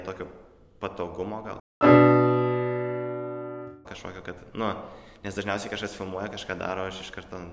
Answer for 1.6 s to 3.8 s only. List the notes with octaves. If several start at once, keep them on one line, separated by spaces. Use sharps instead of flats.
B2 D4 E6